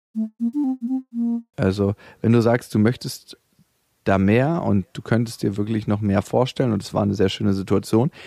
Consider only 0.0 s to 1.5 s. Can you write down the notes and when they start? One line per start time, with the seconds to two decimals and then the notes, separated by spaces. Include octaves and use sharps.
0.15 A3
0.40 A#3
0.54 D4
0.64 C4
0.82 A#3
0.88 C4
1.13 A#3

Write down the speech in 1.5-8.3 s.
Also, wenn du sagst, du möchtest da mehr und du könntest dir wirklich noch mehr vorstellen und es war eine sehr schöne Situation.